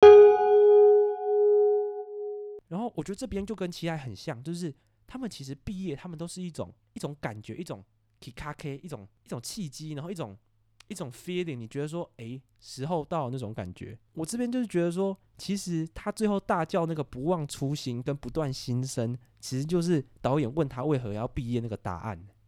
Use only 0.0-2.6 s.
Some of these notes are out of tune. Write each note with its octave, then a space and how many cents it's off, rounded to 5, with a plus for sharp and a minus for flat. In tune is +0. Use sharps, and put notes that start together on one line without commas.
G#4 +0 F#5 +0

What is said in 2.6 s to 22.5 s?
然后我觉得这边就跟期待很像，就是他们其实毕业，他们都是一种一种感觉，一种 k i k a k 一种一种契机，然后一种。一种 feeling，你觉得说，诶，时候到那种感觉。我这边就是觉得说，其实他最后大叫那个不忘初心跟不断新生，其实就是导演问他为何要毕业那个答案。